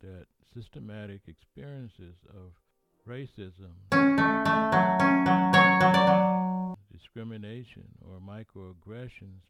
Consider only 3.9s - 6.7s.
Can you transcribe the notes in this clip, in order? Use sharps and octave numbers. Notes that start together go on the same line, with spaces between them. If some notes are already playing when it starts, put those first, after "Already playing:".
C#4
A3
A3
F#3
C#4
F#3
F#3 C#5
F#3
D5
F#3